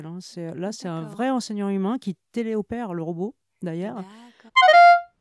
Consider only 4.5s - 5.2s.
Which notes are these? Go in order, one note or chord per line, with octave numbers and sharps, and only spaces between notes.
C6
F#5
D#5
F5